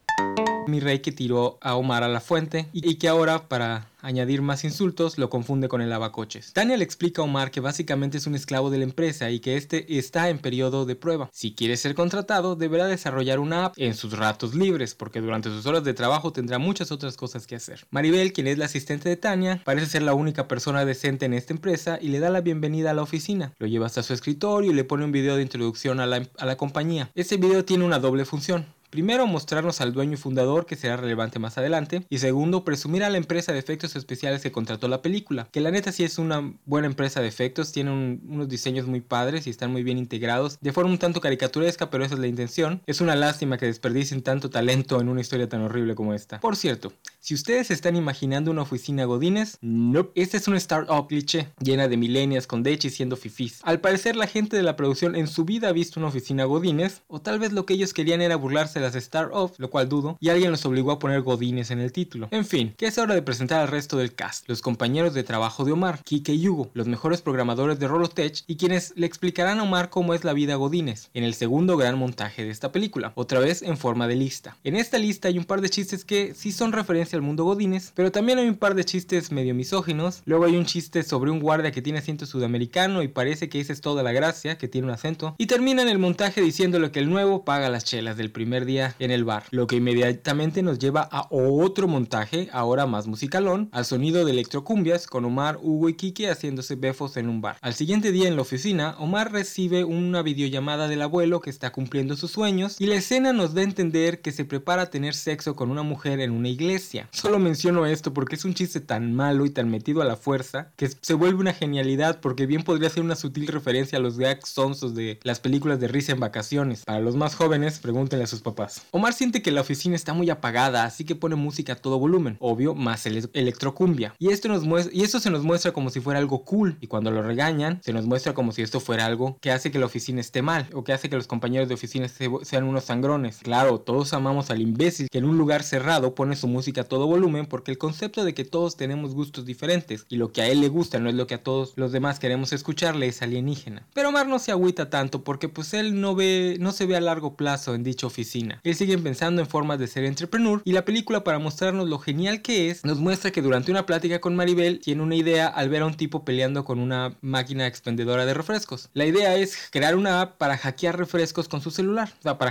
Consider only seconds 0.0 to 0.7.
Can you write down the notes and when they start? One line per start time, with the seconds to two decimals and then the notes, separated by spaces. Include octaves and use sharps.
0.09 A5
0.18 G2 A#5
0.37 A3
0.46 A#5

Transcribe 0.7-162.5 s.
mi rey que tiró a Omar a la fuente y que ahora para añadir más insultos, lo confunde con el lavacoches. Tania le explica a Omar que básicamente es un esclavo de la empresa y que este está en periodo de prueba. Si quiere ser contratado, deberá desarrollar una app en sus ratos libres, porque durante sus horas de trabajo tendrá muchas otras cosas que hacer. Maribel, quien es la asistente de Tania, parece ser la única persona decente en esta empresa y le da la bienvenida a la oficina. Lo lleva hasta su escritorio y le pone un video de introducción a la, a la compañía. Este video tiene una doble función. Primero, mostrarnos al dueño y fundador, que será relevante más adelante. Y segundo, presumir a la empresa de efectos especiales que contrató la película. Que la neta sí es una buena empresa de efectos, tiene unos diseños muy padres y están muy bien integrados. De forma un tanto caricaturesca, pero esa es la intención. Es una lástima que desperdicien tanto talento en una historia tan horrible como esta. Por cierto, si ustedes están imaginando una oficina Godines, no. Esta es una startup cliché, llena de milenias con y siendo fifís. Al parecer la gente de la producción en su vida ha visto una oficina Godines, o tal vez lo que ellos querían era burlarse de las startups, lo cual dudo, y alguien los obligó a poner Godines en el título. En fin, que es hora de presentar al resto del cast, los compañeros de trabajo de Omar, Kike y Hugo, los mejores programadores de Rolotech y quienes le explicarán a Omar cómo es la vida Godines, en el segundo gran montaje de esta película, otra vez en forma de lista. En esta lista hay un par de chistes que sí son referencia al mundo Godines, pero también hay un par de chistes medio misóginos, luego hay un chiste sobre un guardia que tiene acento sudamericano y parece que esa es toda la gracia, que tiene un acento, y termina el montaje diciéndole que el nuevo paga las chelas del primer día en el bar, lo que inmediatamente nos lleva a otro montaje, ahora más musicalón, al sonido de electrocumbias con Omar, Hugo y Kike haciéndose befos en un bar. Al siguiente día en la oficina, Omar recibe una videollamada del abuelo que está cumpliendo sus sueños y la escena nos da a entender que se prepara a tener sexo con una mujer en una iglesia. Solo menciono esto porque es un chiste tan malo y tan metido a la fuerza que se vuelve una genialidad porque bien podría ser una sutil referencia a los gags sonsos de las películas de risa en vacaciones. Para los más jóvenes, pregúntenle a sus papás. Omar siente que la oficina está muy apagada, así que pone música a todo volumen, obvio, más el electrocumbia. Y esto nos muestra, y esto se nos muestra como si fuera algo cool, y cuando lo regañan, se nos muestra como si esto fuera algo que hace que la oficina esté mal, o que hace que los compañeros de oficina sean unos sangrones. Claro, todos amamos al imbécil que en un lugar cerrado pone su música a todo volumen porque el concepto de que todos tenemos gustos diferentes y lo que a él le gusta no es lo que a todos los demás queremos escucharle es alienígena. Pero Omar no se agüita tanto porque pues él no ve, no se ve a largo plazo en dicha oficina. Él sigue pensando en formas de ser entrepreneur y la película para mostrarnos lo genial que es nos muestra que durante una plática con Maribel tiene una idea al ver a un tipo peleando con una máquina expendedora de refrescos. La idea es crear una app para hackear refrescos con su celular, o sea, para